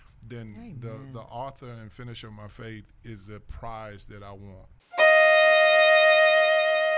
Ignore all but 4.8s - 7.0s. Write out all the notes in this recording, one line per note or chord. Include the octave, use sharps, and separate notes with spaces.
D#5 F5